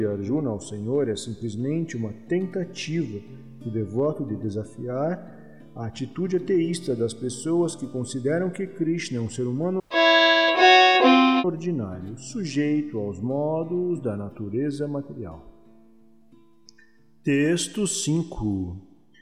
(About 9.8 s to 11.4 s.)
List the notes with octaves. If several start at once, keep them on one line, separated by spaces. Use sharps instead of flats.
E4 C#5
F#4 C#5
C4 F4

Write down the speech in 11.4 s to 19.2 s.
ordinário, sujeito aos modos da natureza material. Texto 5